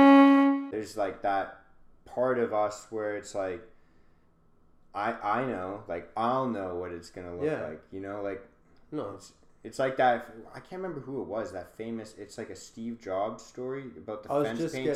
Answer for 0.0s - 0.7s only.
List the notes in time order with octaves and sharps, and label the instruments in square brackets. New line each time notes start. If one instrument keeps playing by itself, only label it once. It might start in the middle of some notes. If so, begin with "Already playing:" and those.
Already playing: [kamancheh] C#4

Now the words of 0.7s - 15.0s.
there's like that part of us where it's like i i know like i'll know what it's gonna look Yeah. like you know like no, it's it's like that. I can't remember who it was. That famous. It's like a Steve Jobs story about the I was fence just painting.